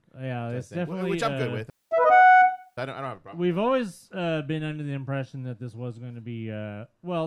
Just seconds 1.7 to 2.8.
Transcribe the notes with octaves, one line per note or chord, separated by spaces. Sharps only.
E5
B4
D#5
F#5